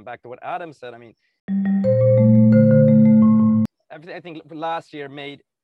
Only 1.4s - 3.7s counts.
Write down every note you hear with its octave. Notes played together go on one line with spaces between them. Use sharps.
G3
G3
A#2 C5
A#2
A3
A3
D3 C5
D3
A3
A3
A2
A2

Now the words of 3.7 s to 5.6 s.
I think last year made